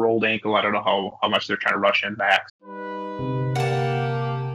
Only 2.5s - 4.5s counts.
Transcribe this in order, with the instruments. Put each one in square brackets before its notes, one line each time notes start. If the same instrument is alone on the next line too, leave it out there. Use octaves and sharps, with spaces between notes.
[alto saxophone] G3 [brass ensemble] D#4 B4
[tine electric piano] G1 C3
[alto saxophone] A#3 [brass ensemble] G4 [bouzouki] F#5 A5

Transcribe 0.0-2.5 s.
rolled ankle, I don't know how, how much they're trying to rush him back.